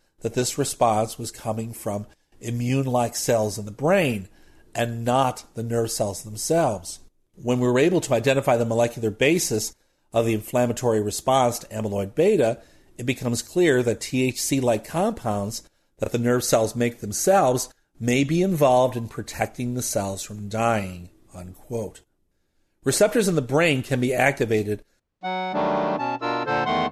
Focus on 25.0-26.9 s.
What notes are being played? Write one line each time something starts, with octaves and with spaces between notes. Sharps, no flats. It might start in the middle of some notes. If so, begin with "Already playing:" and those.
F#3 F#5
D#3 F#3 G3 A3 D4
B2 C#4 A5
B2 D4 F4 A#4 E6
A#2 D3 A4 C5
E2 D#3 A3 F#5 C6